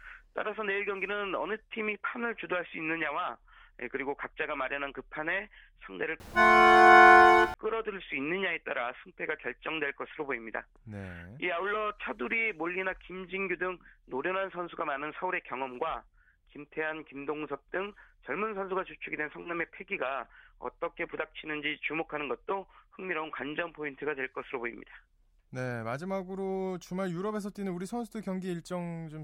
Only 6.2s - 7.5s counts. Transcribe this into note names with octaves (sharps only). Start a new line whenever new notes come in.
A3 F4 F#5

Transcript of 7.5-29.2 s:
끌어들일 수 있느냐에 따라 승패가 결정될 것으로 보입니다. 네. 이 아울러 차두리, 몰리나 김진규 등 노련한 선수가 많은 서울의 경험과 김태한, 김동섭 등 젊은 선수가 주축이 된 성남의 패기가 어떻게 부닥치는지 주목하는 것도 흥미로운 관전 포인트가 될 것으로 보입니다. 네, 마지막으로 주말 유럽에서 뛰는 우리 선수들 경기 일정 좀